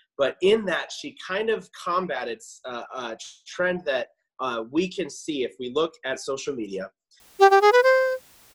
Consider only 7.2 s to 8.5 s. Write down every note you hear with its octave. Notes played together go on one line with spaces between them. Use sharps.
G4
G4
G#4
B4
C5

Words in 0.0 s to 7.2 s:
But in that, she kind of combated uh, a trend that uh, we can see if we look at social media